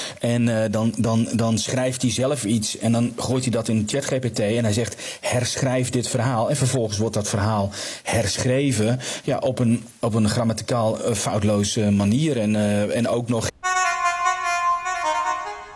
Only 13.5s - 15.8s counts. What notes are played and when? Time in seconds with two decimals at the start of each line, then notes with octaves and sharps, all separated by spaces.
13.64 F#4
13.75 F#4
13.84 F4
14.04 F4
14.25 F#4
14.44 F4
14.85 F#4
14.94 F4
15.04 D#4
15.14 F4
15.25 F#4
15.45 G#4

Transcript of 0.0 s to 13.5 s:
En eh, dan, dan, dan schrijft hij zelf iets en dan gooit hij dat in ChatGPT en hij zegt, herschrijf dit verhaal. En vervolgens wordt dat verhaal herschreven, ja, op een, op een grammaticaal eh, foutloze manier en, eh, en ook nog